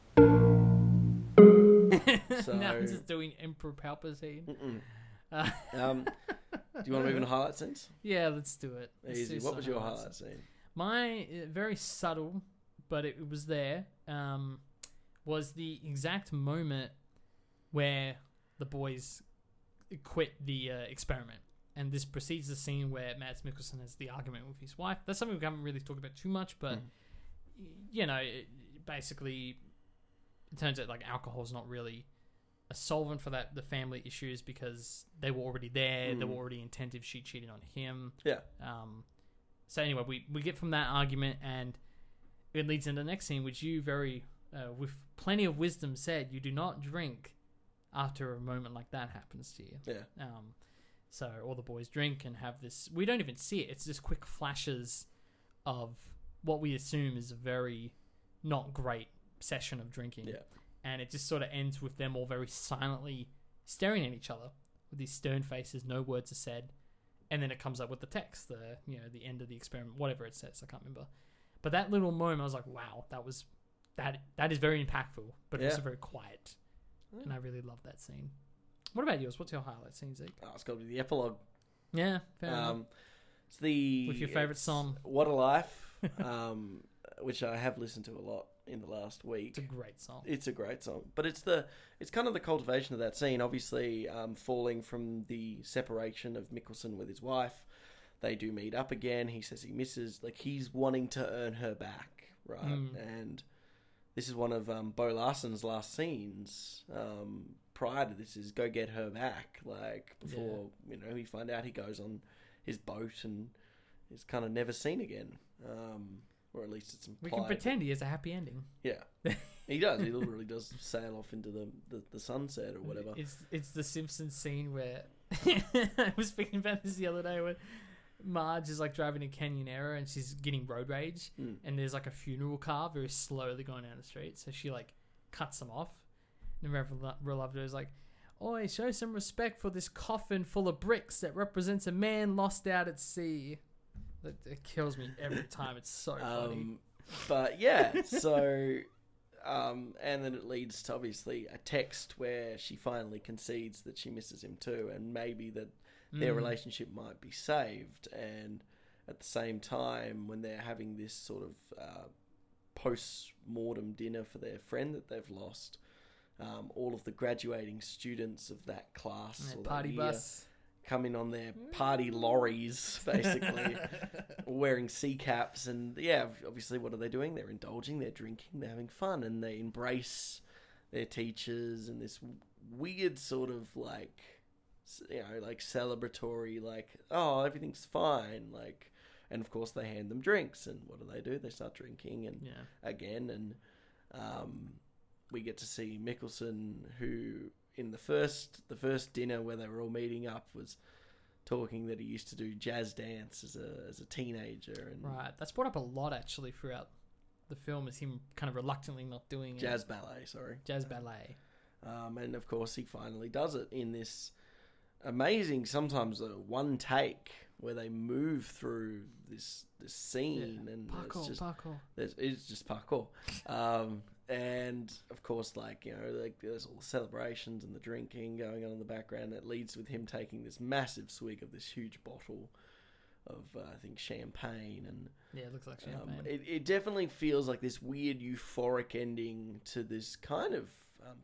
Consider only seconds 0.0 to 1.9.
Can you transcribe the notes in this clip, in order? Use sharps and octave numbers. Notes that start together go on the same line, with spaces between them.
A#1 D4 A#4
F#3 G#3 G#4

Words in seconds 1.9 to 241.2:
So- now I'm just doing Emperor Palpatine. Uh, Um, do you want to move into highlight scenes? yeah, let's do it. Let's Easy. do What was your highlight scene? My uh, very subtle, but it, it was there. Um, was the exact moment where the boys quit the uh, experiment, and this precedes the scene where Mads Mikkelsen has the argument with his wife. That's something we haven't really talked about too much, but y- you know, it, basically, it turns out like alcohol is not really a solvent for that the family issues because they were already there. They were already intent if she cheated on him. Yeah. Um, so anyway, we, we get from that argument, and it leads into the next scene, which you very, uh, with plenty of wisdom, said you do not drink after a moment like that happens to you. Yeah. Um, so all the boys drink and have this. We don't even see it. It's just quick flashes of what we assume is a very not great session of drinking. Yeah. And it just sort of ends with them all very silently staring at each other with these stern faces. No words are said. And then it comes up with the text, the you know the end of the experiment, whatever it says. I can't remember. But that little moment, I was like, wow, that was that that is very impactful, but Yeah. also very quiet. And I really love that scene. What about yours? What's your highlight scene, Zeke? Oh, it's got to be the epilogue. Yeah, fair enough. Um, it's the With your favourite it's song. "What a Life," um, which I have listened to a lot in the last week. It's a great song. It's a great song, but it's the it's kind of the cultivation of that scene. Obviously, um, falling from the separation of Mikkelsen with his wife, they do meet up again. He says he misses like he's wanting to earn her back, right? Mm. And this is one of um, Bo Larsen's last scenes. Um, prior to this, is go get her back. Like before, you know, we find out he goes on his boat and is kind of never seen again. Um, or at least it's implied. we can pretend he has a happy ending. Yeah, he does. He literally does sail off into the, the, the sunset or whatever. It's it's the Simpsons scene where I was thinking about this the other day where Marge is like driving a Canyonero and she's getting road rage Mm. and there's like a funeral car very slowly going down the street so she like cuts them off and Reverend Lovejoy is like Oi, show some respect for this coffin full of bricks that represents a man lost out at sea. That it kills me every time. It's so funny. Um, but yeah, so um, and then it leads to obviously a text where she finally concedes that she misses him too, and maybe that their Mm. relationship might be saved. And at the same time, when they're having this sort of uh, post mortem dinner for their friend that they've lost. Um, all of the graduating students of that class And or that that party year bus. come in on their party lorries, basically, wearing sea caps. And yeah, obviously, what are they doing? They're indulging, they're drinking, they're having fun, and they embrace their teachers and this weird sort of like, s- you know, like celebratory, like, oh, everything's fine. Like, and of course, they hand them drinks. And what do they do? They start drinking and Yeah. again. And um, we get to see Mikkelsen, who in the first the first dinner where they were all meeting up was talking that he used to do jazz dance as a as a teenager and Right. That's brought up a lot actually throughout the film is him kind of reluctantly not doing it. jazz ballet. Sorry, jazz ballet. um, and of course he finally does it in this amazing. Sometimes a one take where they move through this this scene and Parkour, it's just parkour. it's just parkour. Um, and of course, like you know, like there's all the celebrations and the drinking going on in the background. It leads with him taking this massive swig of this huge bottle of uh, I think champagne and. Yeah, it looks like champagne. Um, it, it definitely feels like this weird euphoric ending to this kind of um,